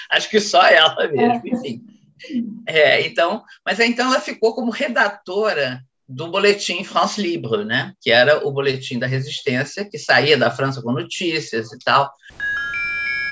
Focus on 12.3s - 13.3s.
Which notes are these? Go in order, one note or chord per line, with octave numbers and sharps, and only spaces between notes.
G#6
F6
D7
D7
C#7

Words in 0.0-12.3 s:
Acho que só ela mesmo, enfim. É, então, mas então ela ficou como redatora do boletim France Libre, né? que era o boletim da resistência, que saía da França com notícias e tal.